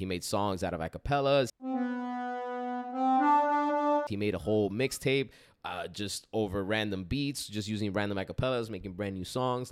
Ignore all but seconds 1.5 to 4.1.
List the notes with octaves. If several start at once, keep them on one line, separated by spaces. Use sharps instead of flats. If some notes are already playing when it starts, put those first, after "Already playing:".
C4
B3
C4
D4
D4
D4